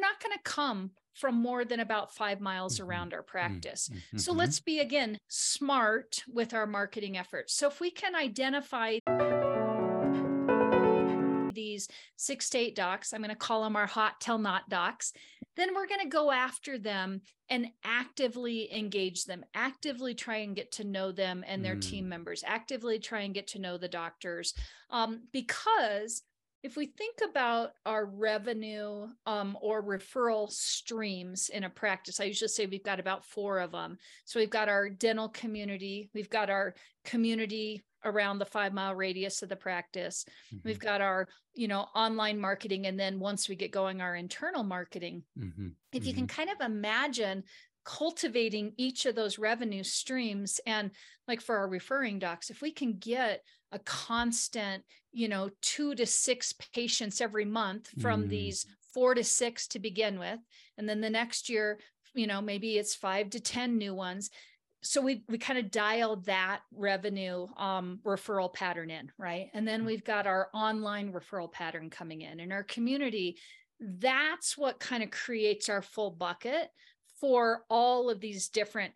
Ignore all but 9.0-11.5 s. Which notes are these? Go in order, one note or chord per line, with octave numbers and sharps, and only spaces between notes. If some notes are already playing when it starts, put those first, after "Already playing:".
B2 E5
D5
B2 D5
C#5
A3
F#3
C#3
C#3
A3 B4
B4
F#3 B4
A4
C#3
C#3